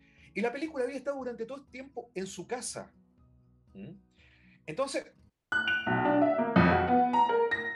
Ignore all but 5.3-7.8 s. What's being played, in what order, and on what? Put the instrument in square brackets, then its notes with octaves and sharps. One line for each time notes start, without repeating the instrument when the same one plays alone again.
[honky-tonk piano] F#6
F7
B1
D4
E5
A#3
F2
F#4
B3
A#5
A#4
A#6